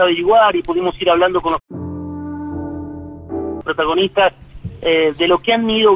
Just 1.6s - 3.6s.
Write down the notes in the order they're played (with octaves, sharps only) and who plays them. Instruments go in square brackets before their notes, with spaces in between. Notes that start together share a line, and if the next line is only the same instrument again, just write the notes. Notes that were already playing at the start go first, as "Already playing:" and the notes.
[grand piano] F2 C3 F3 [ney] D4
[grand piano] F1 E2 E3
[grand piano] E2 E3 A3 D4 [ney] G4